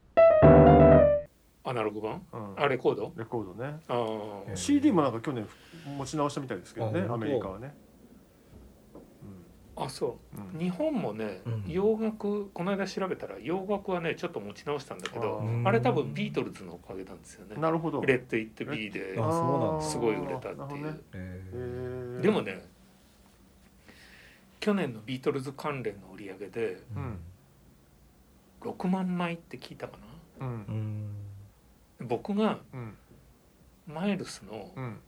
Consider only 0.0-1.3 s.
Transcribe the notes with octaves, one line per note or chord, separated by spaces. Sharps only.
E5
D#5
D#2 D3 G3 B3 E5
E5
F5
E5
D#5
D5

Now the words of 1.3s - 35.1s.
アナログ版、うん、あレコード？レコードね。あ CD もなんか去年 持ち直したみたいですけどねアメリカはねあそう、うん、日本もね、うん、洋楽この間調べたら洋楽はねちょっと持ち直したんだけどあれ多分ビートルズのおかげなんですよね。なるほど。レッド・イット・ビーで。すごい売れたっていう、ね、でもね去年のビートルズ関連の売り上げで、うん、6万枚って聞いたか な、うん、僕が、マイルスの